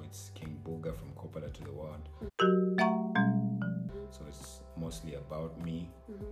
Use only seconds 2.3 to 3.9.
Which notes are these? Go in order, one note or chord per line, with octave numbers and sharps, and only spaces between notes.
F#3 F#4 G4 A#4
A3 E5 F#5 A#5 C#6
B2 G3 G#3 C#4
F3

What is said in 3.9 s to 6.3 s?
so it's mostly about me.